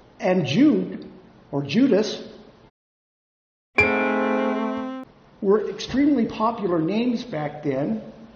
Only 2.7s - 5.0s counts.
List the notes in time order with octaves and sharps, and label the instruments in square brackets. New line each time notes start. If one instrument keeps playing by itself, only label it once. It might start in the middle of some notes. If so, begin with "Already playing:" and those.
[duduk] A3 [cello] C4 [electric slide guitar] G#4 C5 [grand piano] D7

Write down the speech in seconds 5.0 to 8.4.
were extremely popular names back then